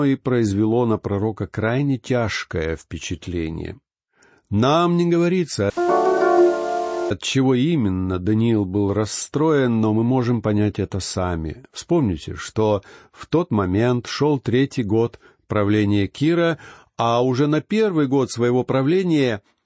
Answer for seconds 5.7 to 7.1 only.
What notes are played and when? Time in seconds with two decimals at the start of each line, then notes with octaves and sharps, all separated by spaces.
5.77 F4
5.88 F#3 A3 D4 F#4
6.05 F#4
6.17 F4 F#4
6.38 F4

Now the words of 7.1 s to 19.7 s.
от чего именно Даниил был расстроен, но мы можем понять это сами. Вспомните, что в тот момент шел третий год правления Кира, а уже на первый год своего правления